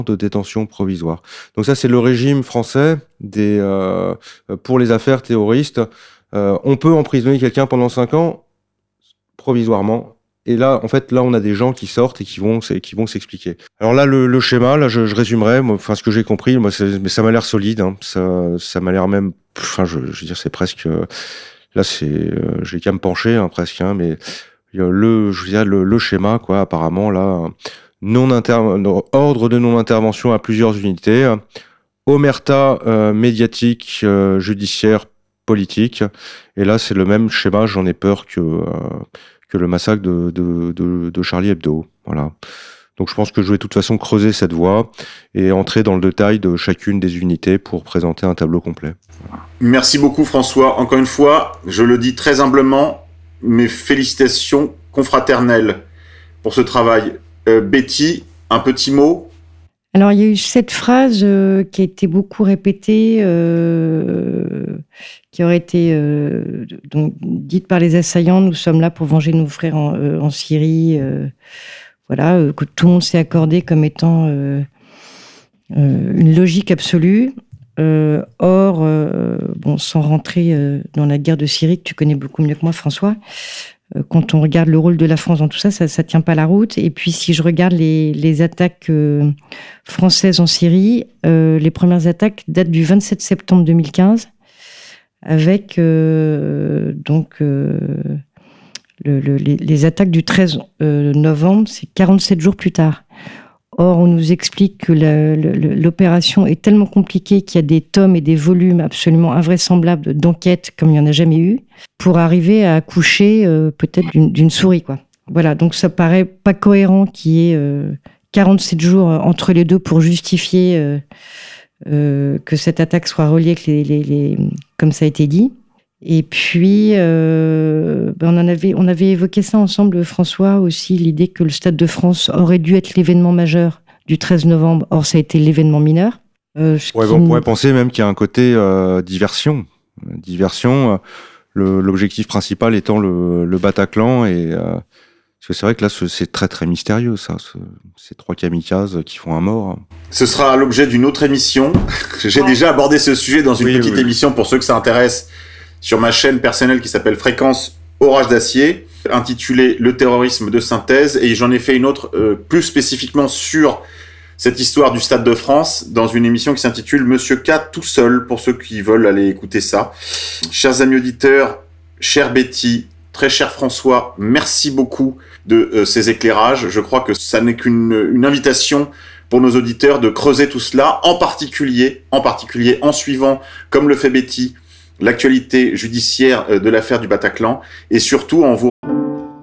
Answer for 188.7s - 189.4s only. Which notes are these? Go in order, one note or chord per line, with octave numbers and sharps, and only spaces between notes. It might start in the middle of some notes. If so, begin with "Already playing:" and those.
D3 C4 D4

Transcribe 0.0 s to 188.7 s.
de détention provisoire. Donc ça, c'est le régime français des, pour les affaires terroristes. Euh, on peut emprisonner quelqu'un pendant 5 ans provisoirement. Et là, en fait, là, on a des gens qui sortent et qui vont, qui vont s'expliquer. Alors là, le, schéma, là, je, résumerai. Enfin, ce que j'ai compris, moi, mais ça m'a l'air solide. Hein, ça, ça m'a l'air même. Enfin, je, veux dire, c'est presque. euh, Là, c'est. euh, j'ai qu'à me pencher, hein, presque. Hein, mais le, je veux dire, le, schéma, quoi. Apparemment, là, non ordre de non intervention à plusieurs unités, omerta médiatique, judiciaire, politique. Et là, c'est le même schéma. J'en ai peur que. euh, que le massacre de, de, Charlie Hebdo. Voilà. Donc je pense que je vais de toute façon creuser cette voie et entrer dans le détail de chacune des unités pour présenter un tableau complet. Merci beaucoup, François. Encore une fois, je le dis très humblement, mes félicitations confraternelles pour ce travail. Euh, Betty, un petit mot Alors, il y a eu cette phrase euh, qui a été beaucoup répétée, euh, qui aurait été euh, donc, dite par les assaillants Nous sommes là pour venger nos frères en, euh, en Syrie. euh, voilà, euh, que tout le monde s'est accordé comme étant une logique absolue. Or, bon, sans rentrer dans la guerre de Syrie, que tu connais beaucoup mieux que moi, François, quand on regarde le rôle de la France dans tout ça, ça ne tient pas la route. Et puis, si je regarde les, attaques euh, françaises en Syrie, euh, les premières attaques datent du 27 septembre 2015, avec euh, donc euh, le- le- les, attaques du 13 euh, novembre, c'est 47 jours plus tard. Or, on nous explique que l'opération est tellement compliquée qu'il y a des tomes et des volumes absolument invraisemblables d'enquêtes comme il n'y en a jamais eu, pour arriver à accoucher euh, peut-être d'une souris. Quoi. Voilà, donc ça paraît pas cohérent qu'il y ait euh, 47 jours entre les deux pour justifier euh, euh, que cette attaque soit reliée comme ça a été dit. Et puis, euh, ben on, en avait, on avait évoqué ça ensemble, François, aussi, l'idée que le Stade de France aurait dû être l'événement majeur du 13 novembre. Or, ça a été l'événement mineur. Euh, Ouais, on pourrait penser même qu'il y a un côté euh, diversion. Diversion, euh, l'objectif principal étant le, le Bataclan. Et, euh, parce que c'est vrai que là, ce- c'est très très mystérieux, ça. ce- ces trois kamikazes qui font un mort. Ce sera l'objet d'une autre émission. J'ai Ouais. déjà abordé ce sujet dans une Oui, petite oui. émission pour ceux que ça intéresse sur ma chaîne personnelle qui s'appelle Fréquence Orage d'acier, intitulée Le terrorisme de synthèse. Et j'en ai fait une autre euh, plus spécifiquement sur cette histoire du Stade de France dans une émission qui s'intitule Monsieur K tout seul pour ceux qui veulent aller écouter ça. Chers amis auditeurs, chère Betty, très cher François, merci beaucoup de euh, ces éclairages. Je crois que ça n'est qu'une une invitation pour nos auditeurs de creuser tout cela, en particulier, en particulier en suivant, comme le fait Betty, l'actualité judiciaire euh, de l'affaire du Bataclan, et surtout en vous